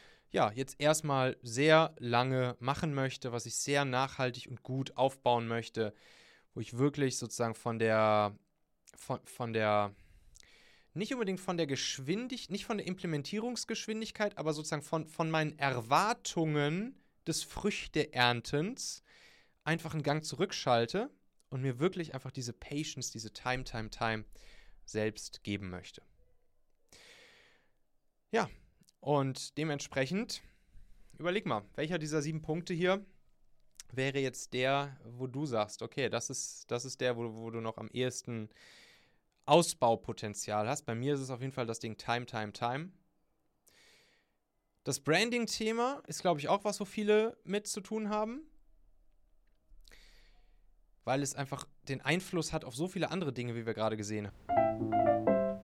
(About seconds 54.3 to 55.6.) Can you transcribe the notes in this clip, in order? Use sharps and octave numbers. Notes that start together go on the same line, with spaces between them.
F5
A2 E5 G5
A2
F5
E5
A2 D5 F5
G3 C5 E5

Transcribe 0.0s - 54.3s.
ja jetzt erstmal sehr lange machen möchte, was ich sehr nachhaltig und gut aufbauen möchte, wo ich wirklich sozusagen von der, von, von der, nicht unbedingt von der Geschwindigkeit, nicht von der Implementierungsgeschwindigkeit, aber sozusagen von, von meinen Erwartungen des Früchteerntens einfach einen Gang zurückschalte und mir wirklich einfach diese Patience, diese Time, Time, Time selbst geben möchte. Ja, und dementsprechend, überleg mal, welcher dieser sieben Punkte hier wäre jetzt der, wo du sagst, okay, das ist, das ist der, wo, wo du noch am ehesten Ausbaupotenzial hast. Bei mir ist es auf jeden Fall das Ding Time, Time, Time. Das Branding-Thema ist, glaube ich, auch was, wo viele mit zu tun haben weil es einfach den Einfluss hat auf so viele andere Dinge, wie wir gerade gesehen